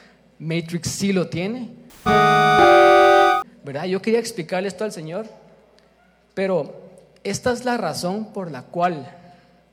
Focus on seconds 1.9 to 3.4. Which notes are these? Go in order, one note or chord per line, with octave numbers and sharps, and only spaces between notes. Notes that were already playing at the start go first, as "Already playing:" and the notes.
D#3 G#3 A3 F#5 D6 D#6
F4 G4 D5 G5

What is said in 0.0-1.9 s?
Matrix sí lo tiene,